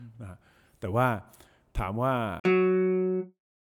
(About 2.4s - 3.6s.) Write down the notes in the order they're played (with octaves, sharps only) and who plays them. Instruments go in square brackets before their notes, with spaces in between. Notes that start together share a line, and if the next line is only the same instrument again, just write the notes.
[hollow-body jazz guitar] F#3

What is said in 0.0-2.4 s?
นะฮะแต่ว่าถามว่า